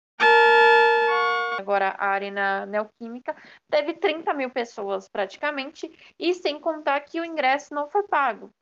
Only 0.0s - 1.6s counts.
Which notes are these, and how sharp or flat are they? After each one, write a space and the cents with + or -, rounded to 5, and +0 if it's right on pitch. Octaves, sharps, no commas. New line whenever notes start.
A#4 +0 A5 -25
F5 +45 C#6 +5